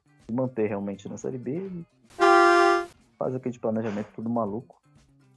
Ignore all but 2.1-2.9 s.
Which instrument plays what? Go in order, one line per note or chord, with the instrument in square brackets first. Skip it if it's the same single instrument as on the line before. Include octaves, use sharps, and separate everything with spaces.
[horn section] F4 G4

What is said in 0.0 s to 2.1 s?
manter realmente na Série B, ele